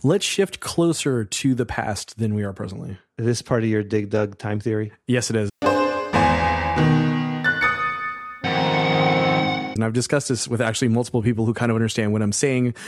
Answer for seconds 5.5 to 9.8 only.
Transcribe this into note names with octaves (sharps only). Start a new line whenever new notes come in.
D4 G#4 C5
G#1 E2 C5 G#5
B2 D#3
F#6 A6
D#6 A6 C#7
F2 G#2 D#3 C4 F#5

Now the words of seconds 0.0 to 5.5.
Let's shift closer to the past than we are presently. Is this part of your Dig Dug time theory? Yes, it is.